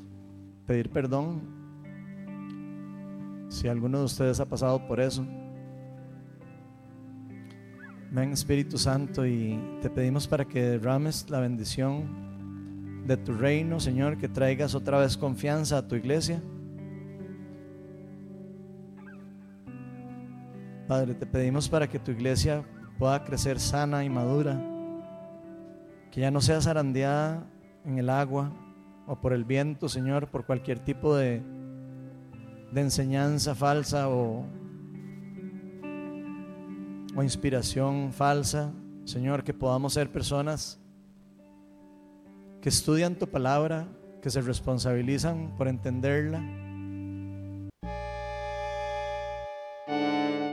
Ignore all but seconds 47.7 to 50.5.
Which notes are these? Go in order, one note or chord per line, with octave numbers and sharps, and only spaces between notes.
A#1 G#4 D5
G#2 D3 D4 F#5